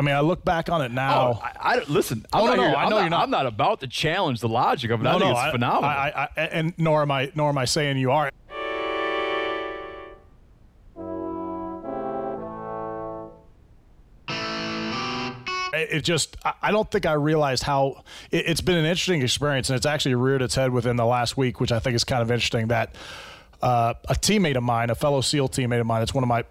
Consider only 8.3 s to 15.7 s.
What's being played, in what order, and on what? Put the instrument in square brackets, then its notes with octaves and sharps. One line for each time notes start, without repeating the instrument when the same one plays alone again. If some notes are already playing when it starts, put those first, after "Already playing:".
[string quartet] E4 F#4 G4 A4 C#5 D5
[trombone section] F#2 E4
C#3 A3 C4 C#4 E4 G4
A2 E3 A3
[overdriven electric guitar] E3 A3
B2 G4
F#4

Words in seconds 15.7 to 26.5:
It, it just, I, don't think I realized how it, it's been an interesting experience, and it's actually reared its head within the last week, which I think is kind of interesting. That uh, a teammate of mine, a fellow SEAL teammate of mine, it's one of my,